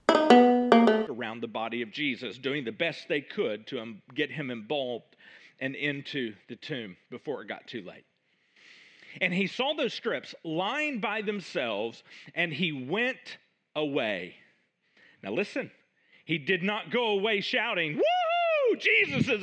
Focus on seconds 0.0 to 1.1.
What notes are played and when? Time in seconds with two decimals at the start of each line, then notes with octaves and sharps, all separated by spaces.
0.09 E4
0.15 D#4
0.30 B3
0.72 A#3
0.87 A3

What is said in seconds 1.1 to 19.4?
around the body of Jesus, doing the best they could to um, get him embalmed and into the tomb before it got too late. And he saw those strips lying by themselves, and he went away. Now, listen, he did not go away shouting, Woo, Jesus is